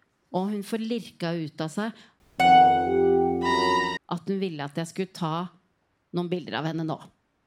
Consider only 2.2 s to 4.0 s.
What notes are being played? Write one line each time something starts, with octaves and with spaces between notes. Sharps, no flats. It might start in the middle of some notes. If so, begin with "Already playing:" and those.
F2 D#3 B3 C4 F#5
G4
F#2 A#5 B5